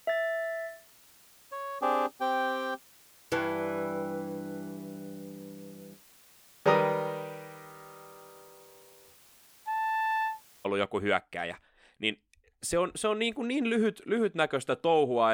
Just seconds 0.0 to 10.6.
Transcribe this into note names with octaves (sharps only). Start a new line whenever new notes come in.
E5 A6
C#5
C4 D4 G4 G#4
C4 G4 G5
G2 E3
D#3 G3 B4 A#5 D#6
A5